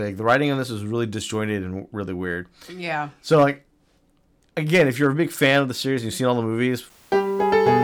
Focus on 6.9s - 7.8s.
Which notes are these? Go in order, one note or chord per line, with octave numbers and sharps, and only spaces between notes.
G3 G4
G3 G#4
A4
B2 G#4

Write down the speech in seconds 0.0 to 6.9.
Like, the writing on this is really disjointed and really weird. yeah, So, like, again, if you're a big fan of the series and you've seen all the movies,